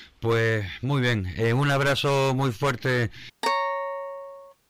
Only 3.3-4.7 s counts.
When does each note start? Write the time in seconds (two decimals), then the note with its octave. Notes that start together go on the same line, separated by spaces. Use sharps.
3.43 C#5 A#5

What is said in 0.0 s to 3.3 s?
Pues muy bien, eh, un abrazo muy fuerte,